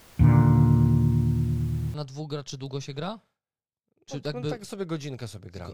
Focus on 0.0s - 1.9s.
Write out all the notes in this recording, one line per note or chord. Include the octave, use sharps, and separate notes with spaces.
D#2 A#2 D3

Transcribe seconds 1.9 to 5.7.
na dwóch graczy długo się gra? Czy no, jakby... no tak sobie godzinkę sobie gra.